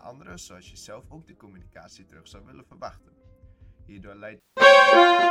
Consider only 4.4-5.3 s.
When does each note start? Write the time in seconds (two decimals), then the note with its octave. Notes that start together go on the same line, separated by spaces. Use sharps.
4.59 C5 C#5 G5
4.94 F4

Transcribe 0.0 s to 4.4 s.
anderen zoals je zelf ook de communicatie terug zou willen verwachten. Hierdoor leidt